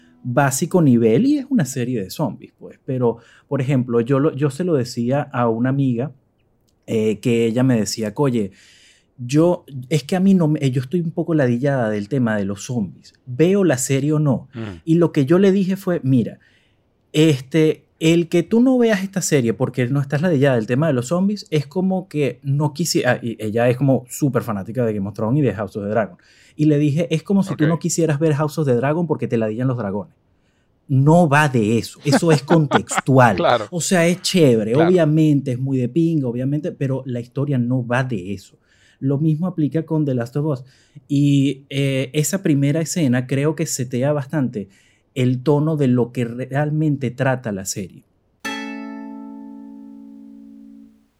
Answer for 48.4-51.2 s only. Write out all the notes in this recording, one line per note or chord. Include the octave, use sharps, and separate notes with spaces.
A3 C#4 A4 E5 A5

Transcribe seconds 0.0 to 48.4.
básico nivel y es una serie de zombies, pues. Pero, por ejemplo, yo, yo se lo decía a una amiga eh, que ella me decía, oye, yo, es que a mí no, yo estoy un poco ladillada del tema de los zombies. ¿Veo la serie o no? Mm. Y lo que yo le dije fue, mira, este, el que tú no veas esta serie porque no estás ladillada del tema de los zombies es como que no quisiera, ah, y ella es como súper fanática de Game of Thrones y de House of the Dragon. Y le dije, es como si tú no quisieras ver House of the Dragon porque te ladillan los dragones. No va de eso, eso es contextual. O sea, es chévere, obviamente, es muy de ping, obviamente, pero la historia no va de eso. Lo mismo aplica con The Last of Us. Y eh, esa primera escena creo que setea bastante el tono de lo que realmente trata la serie.